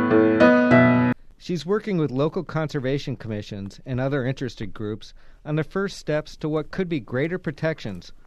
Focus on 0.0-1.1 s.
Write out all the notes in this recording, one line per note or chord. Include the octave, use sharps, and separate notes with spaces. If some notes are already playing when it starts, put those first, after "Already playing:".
Already playing: A2 B3
A2
B3 D#5
B2 E5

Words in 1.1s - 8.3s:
She's working with local conservation commissions and other interested groups on the first steps to what could be greater protections